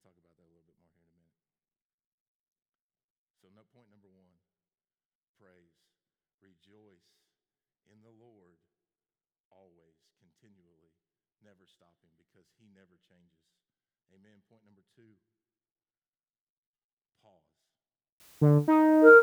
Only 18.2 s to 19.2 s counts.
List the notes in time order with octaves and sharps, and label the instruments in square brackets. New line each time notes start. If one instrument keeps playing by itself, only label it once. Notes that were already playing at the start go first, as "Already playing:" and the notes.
[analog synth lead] D3
D#4
[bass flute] A#4